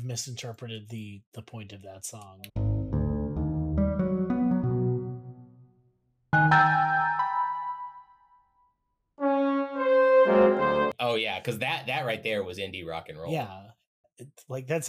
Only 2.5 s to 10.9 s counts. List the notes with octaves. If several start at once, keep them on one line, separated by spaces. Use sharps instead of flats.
G#1
D2
D#2
G3
F#3
B3
F#3
B2
D#3 G#5 F#6
G5 G#5 A#5 E6 G6 A6
B5
C#4
C5
F#3 G#3 A#3 C4 F4
D2 C5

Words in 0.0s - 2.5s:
misinterpreted the the point of that song.